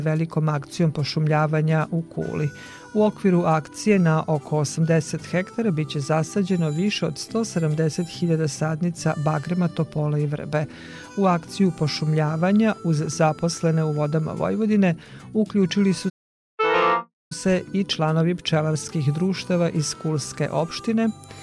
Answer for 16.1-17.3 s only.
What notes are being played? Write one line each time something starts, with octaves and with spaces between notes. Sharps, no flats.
E3 F3 A#3 A4 A#4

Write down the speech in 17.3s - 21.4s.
se i članovi pčelarskih društava iz Kulske opštine,